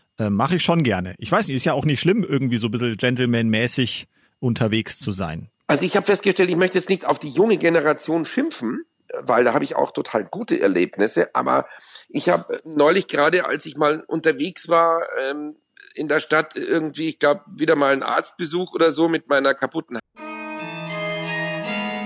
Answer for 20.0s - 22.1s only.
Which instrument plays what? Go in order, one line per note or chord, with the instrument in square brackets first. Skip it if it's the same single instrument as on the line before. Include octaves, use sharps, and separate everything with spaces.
[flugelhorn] A3 [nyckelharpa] D#4
[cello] E3 [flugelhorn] D#5 [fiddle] A5
[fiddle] G#4 C6 [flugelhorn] D#5
[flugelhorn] D#5 [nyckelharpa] G#5 [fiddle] A#5
[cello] G#3 [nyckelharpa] A3 [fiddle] B3 F5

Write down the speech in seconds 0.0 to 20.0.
Äh, Mache ich schon gerne. Ich weiß nicht, ist ja auch nicht schlimm, irgendwie so ein bisschen Gentleman-mäßig unterwegs zu sein. Also ich habe festgestellt, ich möchte jetzt nicht auf die junge Generation schimpfen, weil da habe ich auch total gute Erlebnisse. Aber ich habe neulich gerade, als ich mal unterwegs war ähm, in der Stadt, irgendwie, ich glaube, wieder mal einen Arztbesuch oder so mit meiner kaputten